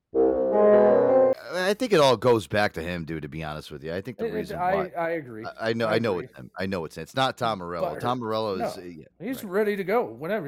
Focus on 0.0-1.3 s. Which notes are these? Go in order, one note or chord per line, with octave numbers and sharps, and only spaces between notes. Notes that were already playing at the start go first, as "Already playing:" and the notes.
C2
C2
G#3
B2
F#2
C4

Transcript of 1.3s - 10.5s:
I, I think it all goes back to him, dude. To be honest with you, I think the It- it- reason I, why I agree. I, I know, I know agree. it's him. I know it's. It's not Tom Morello. But- Tom Morello is no, uh, yeah, he's ready to go whenever.